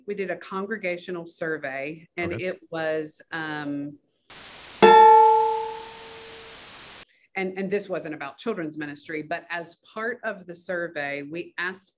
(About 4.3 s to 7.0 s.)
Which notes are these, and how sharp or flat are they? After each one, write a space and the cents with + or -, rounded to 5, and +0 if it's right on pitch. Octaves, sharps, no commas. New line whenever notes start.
A4 +45 A5 -25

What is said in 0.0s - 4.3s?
We did a congregational survey, and okay. it was, um,